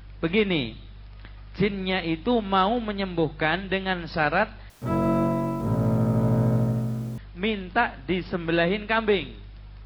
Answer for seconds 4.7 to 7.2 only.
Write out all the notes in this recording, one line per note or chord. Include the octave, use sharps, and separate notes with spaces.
F#1 E4
A1 B2